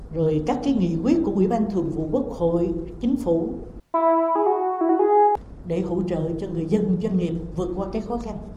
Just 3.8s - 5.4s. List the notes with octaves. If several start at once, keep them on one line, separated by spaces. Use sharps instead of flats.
E4
G#4
F#4
E4
F#4
G#4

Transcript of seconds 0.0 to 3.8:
rồi các cái nghị quyết của Ủy ban Thường vụ Quốc hội, Chính phủ